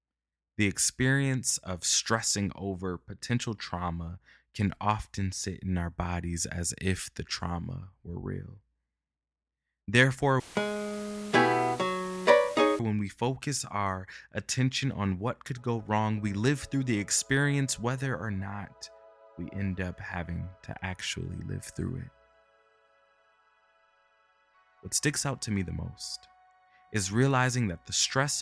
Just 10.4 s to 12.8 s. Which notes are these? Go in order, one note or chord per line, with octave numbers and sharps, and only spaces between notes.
G#3
B2 A3 B3 E4 G4 G#5
F#3
B4 C#5 D5 A#5 B5
D#4 G#4 C#5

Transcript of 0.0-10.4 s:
The experience of stressing over potential trauma can often sit in our bodies as if the trauma were real. Therefore,